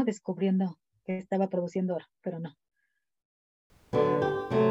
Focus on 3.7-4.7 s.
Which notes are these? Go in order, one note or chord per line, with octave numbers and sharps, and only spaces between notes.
D3 F#3 B3
G4
C3 F#3 A3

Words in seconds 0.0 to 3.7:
Descubriendo que estaba produciendo oro, pero no.